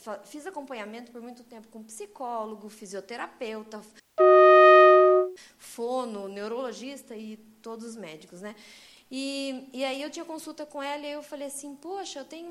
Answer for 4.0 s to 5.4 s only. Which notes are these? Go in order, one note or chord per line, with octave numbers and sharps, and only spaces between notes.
F#4 D#5